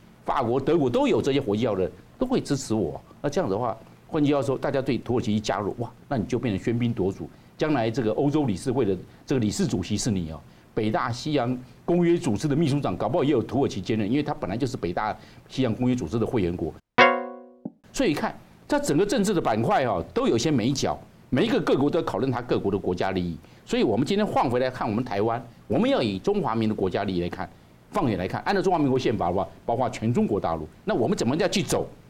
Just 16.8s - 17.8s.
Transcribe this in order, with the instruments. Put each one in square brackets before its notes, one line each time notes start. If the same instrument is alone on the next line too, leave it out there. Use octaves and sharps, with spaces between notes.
[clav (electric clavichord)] B3 F#4 C5 C#5 F5